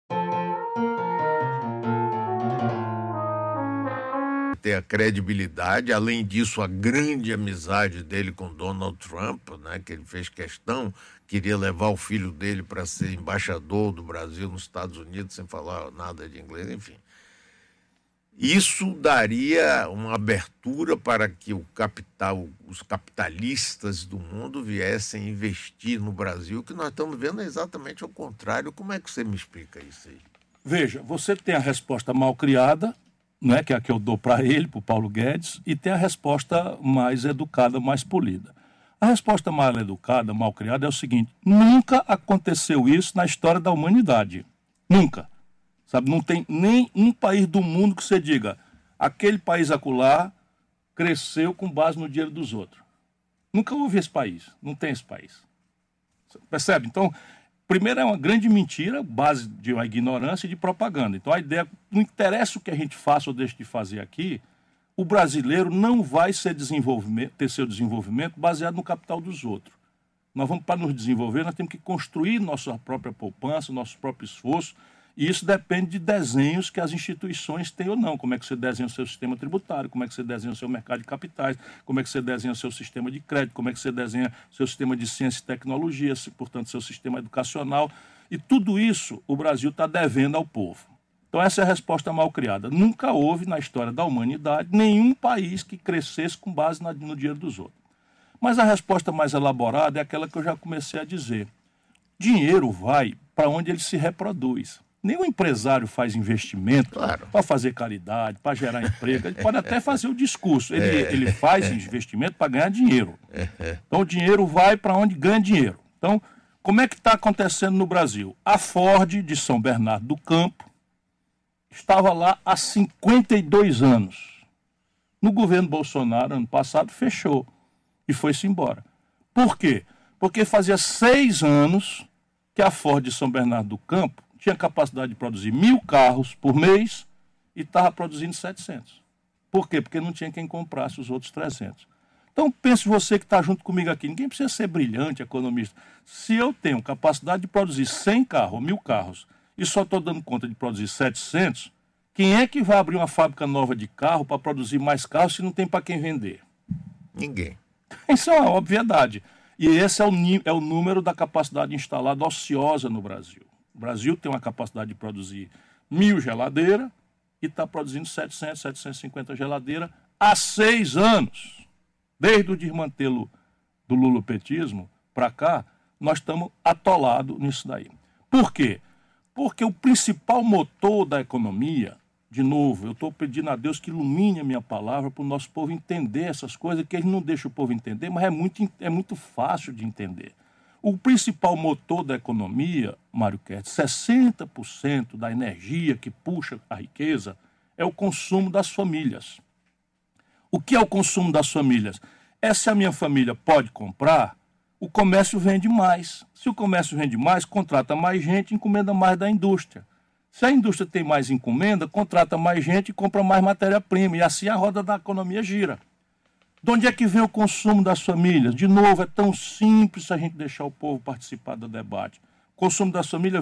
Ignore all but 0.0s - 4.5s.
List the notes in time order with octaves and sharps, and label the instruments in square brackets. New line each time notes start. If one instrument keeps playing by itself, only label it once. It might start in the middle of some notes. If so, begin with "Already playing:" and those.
[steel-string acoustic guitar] F3 [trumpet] A4
[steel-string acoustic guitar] F3
[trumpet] A#4
[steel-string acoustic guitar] A#3
F3
D#3
C3
A#2
[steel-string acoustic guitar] A#2 [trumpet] A4
[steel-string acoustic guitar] A2
[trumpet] F#4
[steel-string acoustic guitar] A#2
C3
A#2
[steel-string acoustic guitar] A2 [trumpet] F4
[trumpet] D#4
C#4
C4
C#4